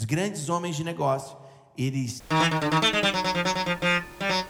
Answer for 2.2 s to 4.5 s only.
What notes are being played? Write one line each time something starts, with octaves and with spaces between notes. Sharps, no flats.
D#3
E3
D#3
D3
D#3
A3
G#3
G3
F#3
F#3
F3
F#3
F#3
F3
F3
G3
F#3